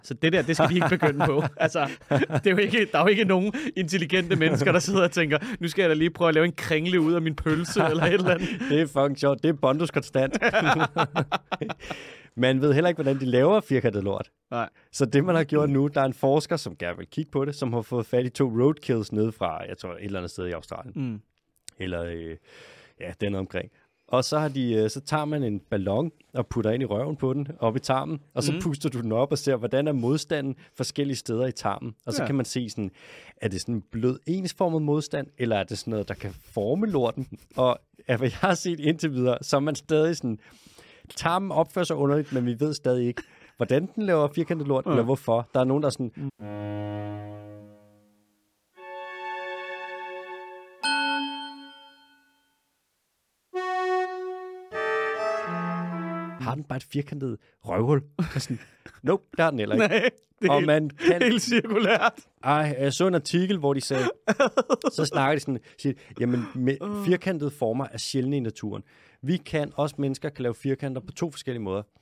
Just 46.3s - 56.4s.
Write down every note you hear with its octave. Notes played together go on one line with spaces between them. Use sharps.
G#2
F#4 C#5 A5
C#4 A5 F#6 G7
F#4
D4 G4 A4 D#5
A3 G#4 E5
F3
E4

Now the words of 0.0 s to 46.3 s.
Så det der, det skal de ikke begynde på. Altså, det er jo ikke, der er jo ikke nogen intelligente mennesker, der sidder og tænker, nu skal jeg da lige prøve at lave en kringle ud af min pølse, eller et eller andet. Det er fucking sjovt. Det er Bondus konstant. man ved heller ikke, hvordan de laver firkantet lort. Nej. Så det, man har gjort nu, der er en forsker, som gerne vil kigge på det, som har fået fat i to roadkills nede fra, jeg tror, et eller andet sted i Australien. Mm. Eller, øh, ja, den omkring. Og så, har de, øh, så tager man en ballon og putter ind i røven på den, op i tarmen, og så mm. puster du den op og ser, hvordan er modstanden forskellige steder i tarmen. Og så Ja. kan man se, sådan, er det sådan en blød ensformet modstand, eller er det sådan noget, der kan forme lorten? Og af hvad jeg har set indtil videre, så er man stadig sådan, tarmen opfører sig underligt, men vi ved stadig ikke, hvordan den laver firkantet lort, ja. eller hvorfor. Der er nogen, der er sådan, mm.